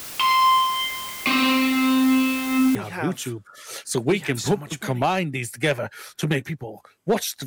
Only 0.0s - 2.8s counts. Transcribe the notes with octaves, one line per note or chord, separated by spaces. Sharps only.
C6
C4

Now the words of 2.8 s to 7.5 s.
have, have- YouTube. So we, can have so put, much combine these together to make people watch the